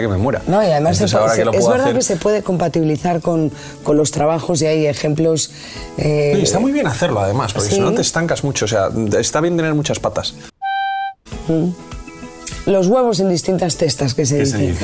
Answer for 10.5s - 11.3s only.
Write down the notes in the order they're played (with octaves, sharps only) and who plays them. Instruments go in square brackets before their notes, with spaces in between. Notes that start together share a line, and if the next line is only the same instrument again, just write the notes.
[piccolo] G5